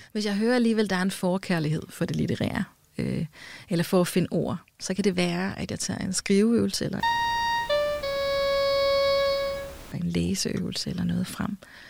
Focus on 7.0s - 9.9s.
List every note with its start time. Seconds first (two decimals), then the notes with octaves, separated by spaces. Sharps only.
7.03 A#5
7.70 D5
8.03 C#5